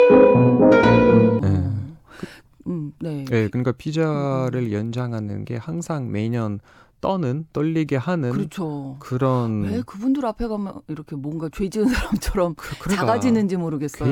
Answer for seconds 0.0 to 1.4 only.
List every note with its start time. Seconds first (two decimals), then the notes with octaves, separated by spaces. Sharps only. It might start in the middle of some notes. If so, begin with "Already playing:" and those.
Already playing: B4
0.10 G#3 C4 D#4
0.35 B2
0.59 G#3 C4 D#4
0.72 A#4
0.83 A#1 B4
1.08 A2 F#3 A#3